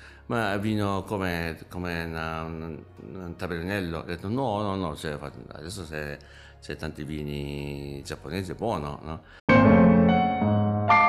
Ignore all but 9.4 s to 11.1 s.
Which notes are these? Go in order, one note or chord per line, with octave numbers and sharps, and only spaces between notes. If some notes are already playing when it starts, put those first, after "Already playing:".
G#1 A#2 C4 C5 C#7
F2 C#3 A3 C#4
F#5
G#2
F5 A5 D6 C7